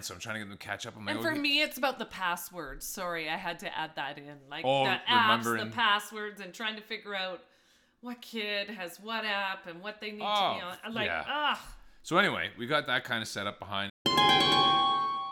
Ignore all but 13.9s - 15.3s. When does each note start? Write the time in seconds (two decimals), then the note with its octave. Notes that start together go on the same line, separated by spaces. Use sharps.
14.06 C6
14.17 G#5
14.29 G5
14.40 C#6
14.52 C#6